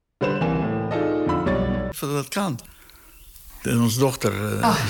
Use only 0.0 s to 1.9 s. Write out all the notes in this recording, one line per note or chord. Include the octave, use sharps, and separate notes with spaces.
D3 G3 B4 C5 E7
C2 E3 A#3 G#5 E7
A2
D#4 F4 G#4 A4 D5 D#5
F2 D3 F4 B5 E6
B1 G3 C#5 D5 A6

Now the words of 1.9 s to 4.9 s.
hoe dat kan. En onze dochter, uh,